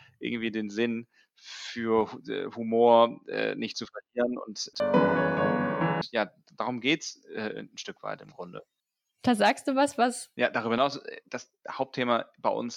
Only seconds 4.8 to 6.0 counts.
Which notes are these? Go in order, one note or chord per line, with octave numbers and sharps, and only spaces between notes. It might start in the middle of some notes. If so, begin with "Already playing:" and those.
Already playing: G1 D5
F#2 E3 B4
C#5
G1 C#5
E3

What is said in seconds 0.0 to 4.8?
irgendwie den Sinn für äh, Humor äh, nicht zu verlieren. Und